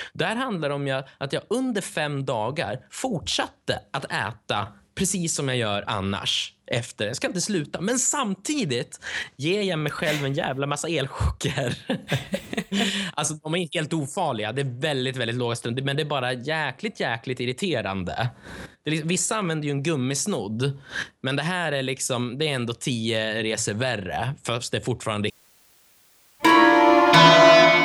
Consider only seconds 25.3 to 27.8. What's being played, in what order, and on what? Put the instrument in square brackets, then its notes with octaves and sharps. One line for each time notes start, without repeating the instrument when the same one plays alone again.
[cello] D4 F4 [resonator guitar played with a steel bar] E4 A#5 [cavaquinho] A#4 C#5 B5
[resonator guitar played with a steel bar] E3 [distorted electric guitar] B3 [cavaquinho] E5